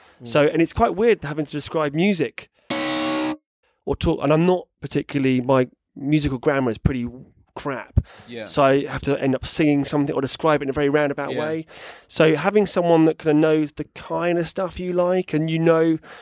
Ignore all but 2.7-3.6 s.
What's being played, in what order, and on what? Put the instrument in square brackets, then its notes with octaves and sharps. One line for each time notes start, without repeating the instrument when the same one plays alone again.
[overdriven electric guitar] D#4 C#5